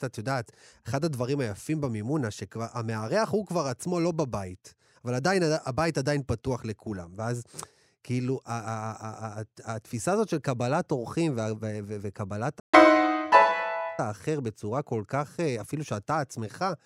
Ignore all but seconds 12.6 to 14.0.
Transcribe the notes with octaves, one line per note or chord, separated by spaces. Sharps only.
D#4 E4 C5 D#5 F#5 C6
B4 C#5 E5 G#5 A5 B5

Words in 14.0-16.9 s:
האחר בצורה כל כך, אה, אפילו שאתה עצמך